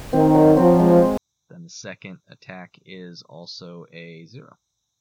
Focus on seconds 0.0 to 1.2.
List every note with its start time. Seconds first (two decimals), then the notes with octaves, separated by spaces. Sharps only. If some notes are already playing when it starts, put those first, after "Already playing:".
0.13 D#3 C4
0.35 F#3
0.57 F3 C4
0.80 G#3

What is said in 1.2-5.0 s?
Then the second attack is also a zero.